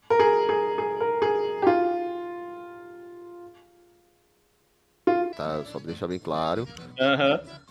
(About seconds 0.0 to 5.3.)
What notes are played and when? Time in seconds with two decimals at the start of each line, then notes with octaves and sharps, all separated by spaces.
0.10 A#4
0.20 G#4
0.49 G#4
0.78 G#4
1.00 A#4
1.22 G#4
1.62 G4
1.67 F4
5.07 F4